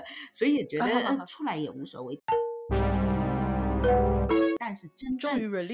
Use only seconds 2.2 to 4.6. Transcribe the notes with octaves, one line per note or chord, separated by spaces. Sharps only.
A#4 A5
C2 G#2 G3
B4 F#5
E4 A4 C#5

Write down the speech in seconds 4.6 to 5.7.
但是真正